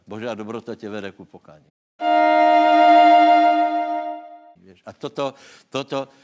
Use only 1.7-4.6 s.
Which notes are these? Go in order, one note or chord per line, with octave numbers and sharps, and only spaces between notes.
D#4 F5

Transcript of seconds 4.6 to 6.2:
Víš? A toto, toto,